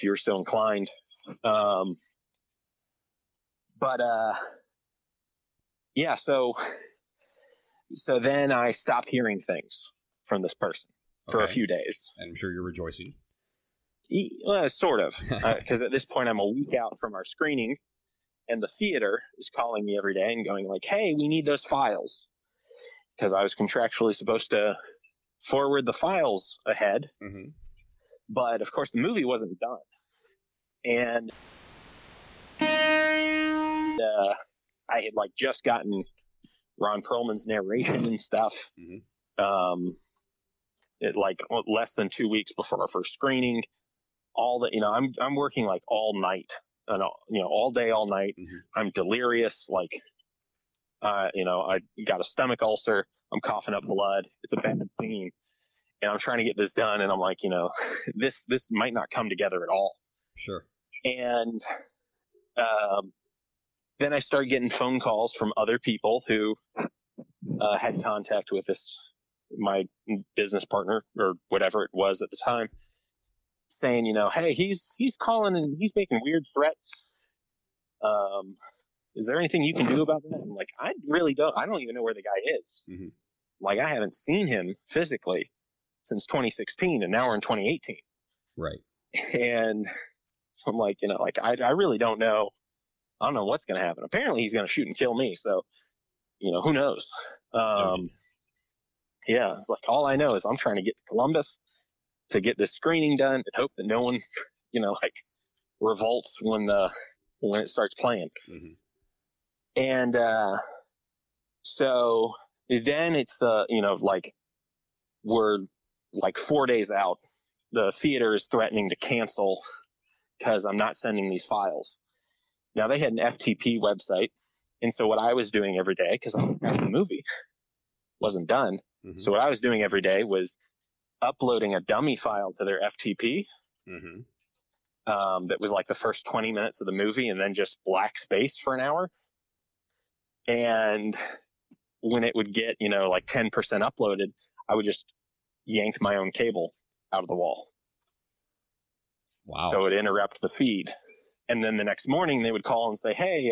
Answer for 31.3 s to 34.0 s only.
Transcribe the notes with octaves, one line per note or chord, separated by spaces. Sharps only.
D#4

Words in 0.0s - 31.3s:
you're so inclined. Um, but uh, yeah, so so then I stop hearing things from this person for a few days. And I'm sure you're rejoicing. E- Well, sort of, because at this point I'm a week out from our screening, and the theater is calling me every day and going like, "Hey, we need those files," because I was contractually supposed to forward the files ahead, Mm-hmm. but of course the movie wasn't done, and